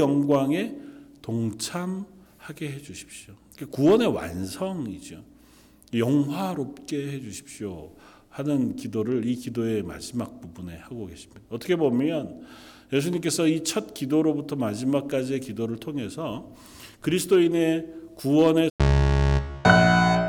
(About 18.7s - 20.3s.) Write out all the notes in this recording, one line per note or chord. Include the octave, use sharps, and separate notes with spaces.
C#2
A#1 F#5 F#6